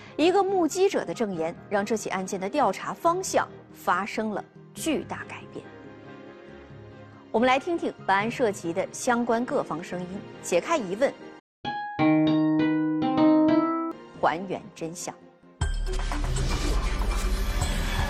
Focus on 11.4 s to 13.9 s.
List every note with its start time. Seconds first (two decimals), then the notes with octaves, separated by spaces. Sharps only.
11.65 G#5
11.99 D#3
12.27 A#5
12.59 B4
13.02 C4
13.17 D#4
13.48 E4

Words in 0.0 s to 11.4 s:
一个目击者的证言让这起案件的调查方向发生了巨大改变。我们来听听本案涉及的相关各方声音，解开疑问，